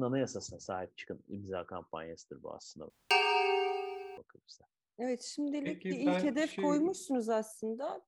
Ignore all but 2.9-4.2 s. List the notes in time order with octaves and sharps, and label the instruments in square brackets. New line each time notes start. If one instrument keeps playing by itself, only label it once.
[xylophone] G4 G#4 F#5 G5 A#5 G6